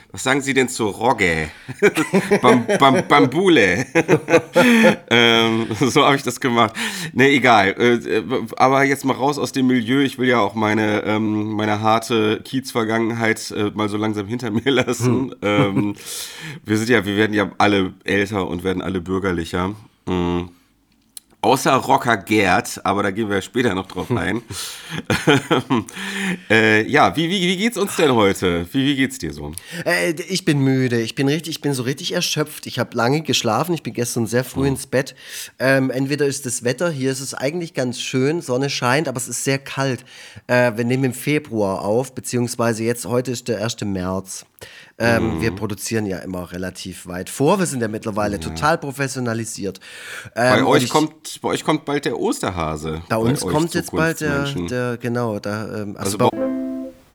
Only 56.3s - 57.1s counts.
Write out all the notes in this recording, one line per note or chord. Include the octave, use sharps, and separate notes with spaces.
C4 E4 C5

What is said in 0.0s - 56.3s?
was sagen Sie denn zu Rogge? Bam, Bam, Bambule. ähm, so habe ich das gemacht. Ne, egal. Äh, aber jetzt mal raus aus dem Milieu. Ich will ja auch meine, ähm, meine harte Kiez-Vergangenheit äh, mal so langsam hinter mir lassen. Hm. Ähm, wir sind ja, wir werden ja alle älter und werden alle bürgerlicher. Mhm. Außer Rocker Gerd, aber da gehen wir später noch drauf ein. äh, ja, wie, wie, wie geht's uns denn heute? Wie, wie geht's dir so? Äh, ich bin müde. Ich bin richtig, ich bin so richtig erschöpft. Ich habe lange geschlafen. Ich bin gestern sehr früh ins Bett. Ähm, entweder ist das Wetter, hier ist es eigentlich ganz schön, Sonne scheint, aber es ist sehr kalt. Äh, wir nehmen im Februar auf, beziehungsweise jetzt, heute ist der 1. März. Ähm, mhm. Wir produzieren ja immer relativ weit vor. Wir sind ja mittlerweile ja. total professionalisiert. Ähm, bei, euch ich, kommt, bei euch kommt bald der Osterhase. Bei uns bei kommt jetzt bald der, der genau, da, ähm, also, also, bei, bei